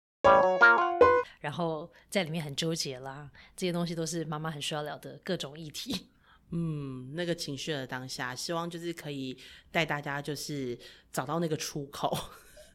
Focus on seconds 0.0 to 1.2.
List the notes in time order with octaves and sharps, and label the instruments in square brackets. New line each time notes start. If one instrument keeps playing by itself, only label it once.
[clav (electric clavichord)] A1 G3 [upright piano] C#5
[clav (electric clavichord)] F#3
A#3 F4 A#4
F4 F#5
[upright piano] B4 C6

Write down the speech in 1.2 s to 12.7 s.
然后在里面很纠结啦，这些东西都是妈妈很需要聊的各种议题。嗯，那个情绪的当下，希望就是可以带大家就是找到那个出口。